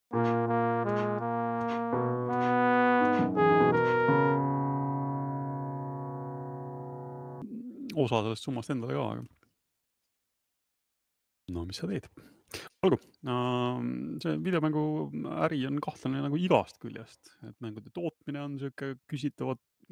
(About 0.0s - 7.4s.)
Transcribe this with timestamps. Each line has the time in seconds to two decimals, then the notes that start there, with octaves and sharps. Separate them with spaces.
0.13 A#2 A#3
0.48 A#3
0.85 G#3
1.21 A#3
1.93 B2
2.28 B3
3.01 G#2
3.19 F#2
3.36 E2 G#4
3.49 G#2
3.60 B2
3.73 A#4
4.08 C#3